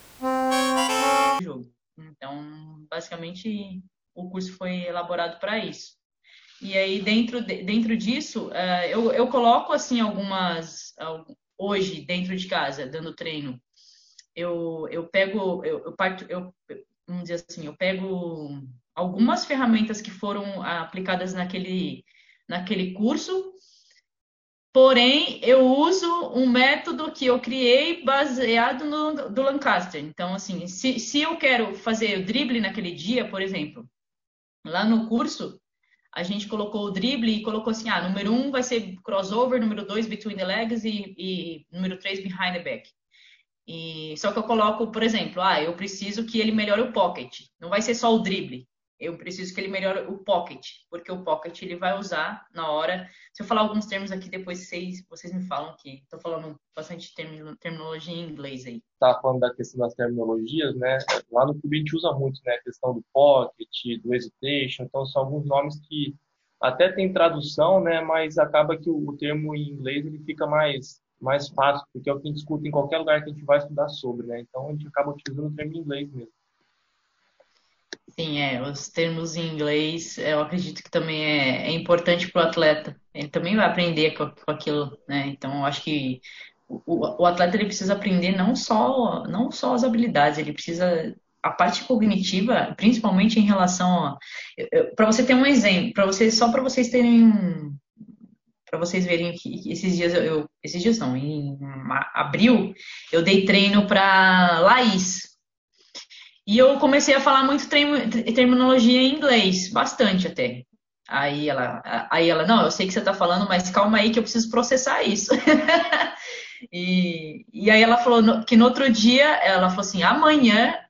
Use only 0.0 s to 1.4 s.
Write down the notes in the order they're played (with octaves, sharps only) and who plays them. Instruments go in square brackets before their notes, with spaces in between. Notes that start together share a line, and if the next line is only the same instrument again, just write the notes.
[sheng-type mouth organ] C4
[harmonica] C#5 G5
F5 B5
C4 A4
[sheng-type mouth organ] C#4